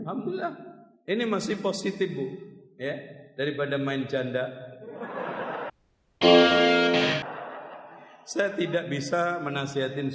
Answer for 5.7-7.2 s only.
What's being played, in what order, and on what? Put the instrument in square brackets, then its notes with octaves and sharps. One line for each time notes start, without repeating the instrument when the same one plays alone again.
[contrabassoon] F2 [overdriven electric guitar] A#3
[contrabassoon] F2
[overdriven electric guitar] C#2 D#3